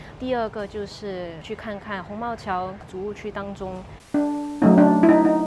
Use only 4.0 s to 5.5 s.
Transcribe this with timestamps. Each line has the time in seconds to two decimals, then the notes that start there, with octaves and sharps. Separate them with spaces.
4.14 D4
4.62 F#3 A3 C#4 D#4
4.78 D4
5.03 E4
5.09 D#4
5.25 D#4